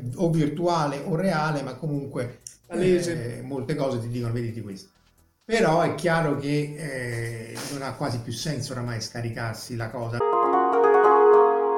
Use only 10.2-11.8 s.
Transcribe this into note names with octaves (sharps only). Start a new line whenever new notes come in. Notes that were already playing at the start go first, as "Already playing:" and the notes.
Already playing: A#3 G#4 A#4
F4
C#4 F4
F#4
A#3 A#4
G#4
F#4
C#4 F4 G#4
A#3